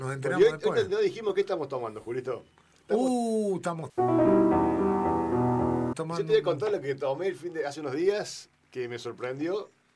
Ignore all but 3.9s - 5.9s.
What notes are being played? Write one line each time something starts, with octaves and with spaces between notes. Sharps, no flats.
B2 F#4
E4
D#4
G3 E4
E2
G3
E2
B2
E2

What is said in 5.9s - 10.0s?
tomando. yo te voy a contar lo que tomé el fin de, hace unos días, que me sorprendió.